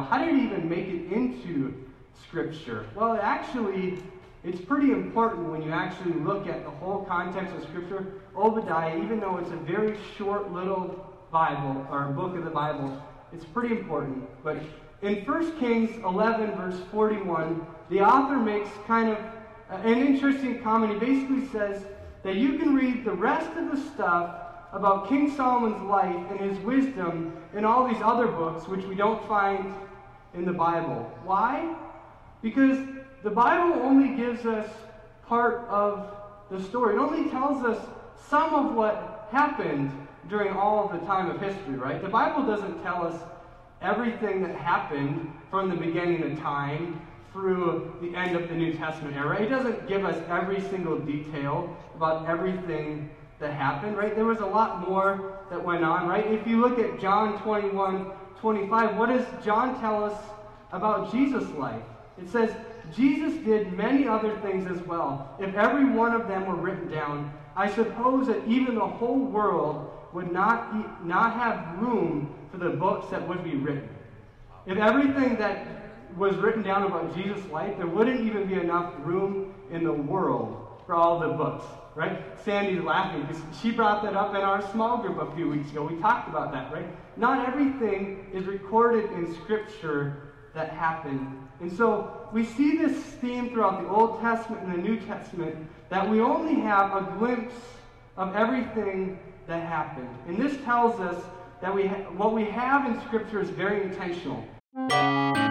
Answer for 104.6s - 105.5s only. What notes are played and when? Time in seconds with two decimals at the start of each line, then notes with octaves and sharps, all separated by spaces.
104.75 C4
104.90 C#3 A#4 D5 F#5 D6 B6 G7
105.02 C#4
105.15 G#5
105.35 A2 C#4 D#4 G6 F#7